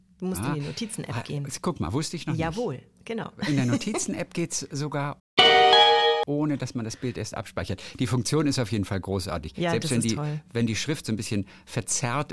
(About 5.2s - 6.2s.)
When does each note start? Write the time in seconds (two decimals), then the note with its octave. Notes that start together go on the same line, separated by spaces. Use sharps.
5.39 G4 A#4 D#5 F#5
5.73 G#5